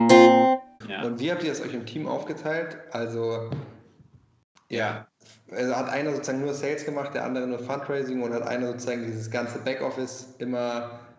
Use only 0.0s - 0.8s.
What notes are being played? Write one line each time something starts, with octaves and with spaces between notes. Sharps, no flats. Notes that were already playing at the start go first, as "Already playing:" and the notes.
Already playing: A#2
C4 F4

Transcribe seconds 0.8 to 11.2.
Ja. Und wie habt ihr das euch im Team aufgeteilt? Also, ja, also hat einer sozusagen nur Sales gemacht, der andere nur Fundraising und hat einer sozusagen dieses ganze Backoffice immer